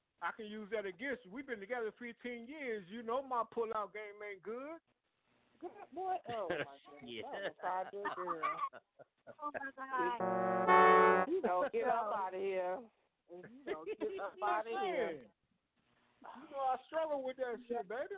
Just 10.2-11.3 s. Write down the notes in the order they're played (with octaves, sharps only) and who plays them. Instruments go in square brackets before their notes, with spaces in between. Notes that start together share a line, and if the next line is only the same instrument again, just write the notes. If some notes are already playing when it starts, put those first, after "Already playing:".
Already playing: [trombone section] A#2 F#3
G2 F#3 F#4 A4